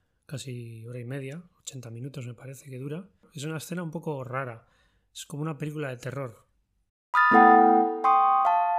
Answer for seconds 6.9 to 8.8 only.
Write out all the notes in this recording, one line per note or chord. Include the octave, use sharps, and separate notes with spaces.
B5 D#6 F6 A6
A3 B3 E4 A4 F#5 G5
G5 C6 C#6 D#6
F5 A5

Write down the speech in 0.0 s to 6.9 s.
casi hora y media, 80 minutos me parece que dura. Es una escena un poco rara es como una película de terror.